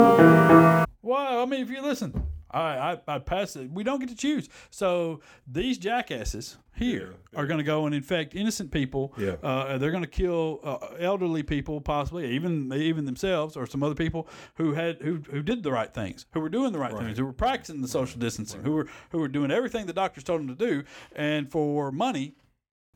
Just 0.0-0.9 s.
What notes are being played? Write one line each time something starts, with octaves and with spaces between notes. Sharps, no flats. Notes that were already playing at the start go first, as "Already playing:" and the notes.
Already playing: C#3 G3 A#3
E3
E3